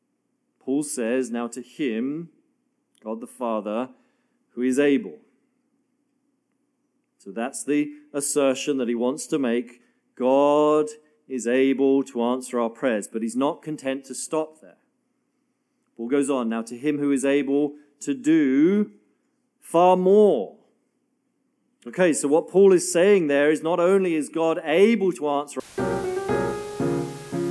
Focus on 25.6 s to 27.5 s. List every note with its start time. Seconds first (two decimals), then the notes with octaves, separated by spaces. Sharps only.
25.78 C2 A#2 F#3 G4
25.90 G4
26.04 F#4
26.16 G4
26.29 C2 A#2 F#3 G#4
26.80 D#2 C#3 F3
27.32 C#3 F3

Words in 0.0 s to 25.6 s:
Paul says, Now to him, God the Father, who is able. So that's the assertion that he wants to make. God is able to answer our prayers, but he's not content to stop there. Paul goes on, now to him who is able to do far more. Okay, so what Paul is saying there is not only is God able to answer